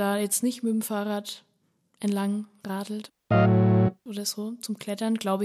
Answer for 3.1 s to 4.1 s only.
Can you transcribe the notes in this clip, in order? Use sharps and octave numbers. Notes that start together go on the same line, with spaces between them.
A2 F#3 D#5 F5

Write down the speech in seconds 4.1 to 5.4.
oder so zum Klettern, glaube